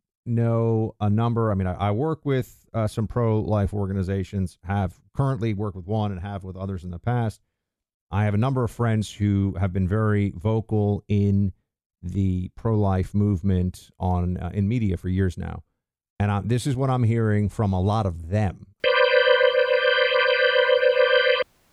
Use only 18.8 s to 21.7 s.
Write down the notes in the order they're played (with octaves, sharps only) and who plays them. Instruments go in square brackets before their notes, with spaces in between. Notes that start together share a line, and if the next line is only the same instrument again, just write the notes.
[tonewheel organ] B4 C5 D5 G6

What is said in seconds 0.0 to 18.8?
know a number. I mean, I, I work with uh, some pro life organizations, have currently worked with one and have with others in the past. I have a number of friends who have been very vocal in the pro life movement on uh, in media for years now. And I, this is what I'm hearing from a lot of them.